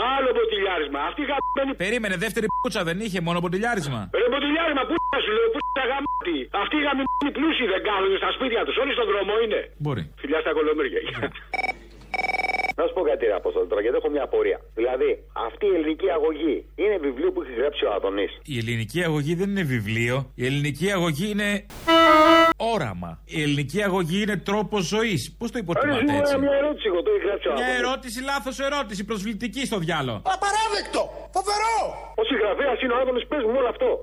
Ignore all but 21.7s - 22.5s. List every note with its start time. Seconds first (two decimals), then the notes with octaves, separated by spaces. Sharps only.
21.88 E4
22.07 D#4
22.26 E4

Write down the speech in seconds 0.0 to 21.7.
Άλλο μποτιλιάρισμα. Αυτή η γαμμένη. Περίμενε, δεύτερη πούτσα δεν είχε, μόνο μποτιλιάρισμα. Ρε μποτιλιάρισμα, πού σου λέω, πού τα γαμάτι. Αυτή η γαμμένη πλούσιοι δεν κάθονται στα σπίτια τους. Όλοι στον δρόμο είναι. Μπορεί. Φιλιά στα κολομέρια. Να σου πω κάτι, ρε Απόστολο, τώρα γιατί έχω μια απορία. Δηλαδή, αυτή η ελληνική αγωγή είναι βιβλίο που έχει γράψει ο Αδονή. Η ελληνική αγωγή δεν είναι βιβλίο. Η ελληνική αγωγή είναι